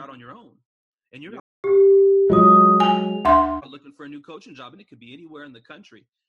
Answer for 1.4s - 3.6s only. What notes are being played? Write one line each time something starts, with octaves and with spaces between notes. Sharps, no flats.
G4
F#3 G#3 F4 D#6
G#5 F7
D2 E5 C6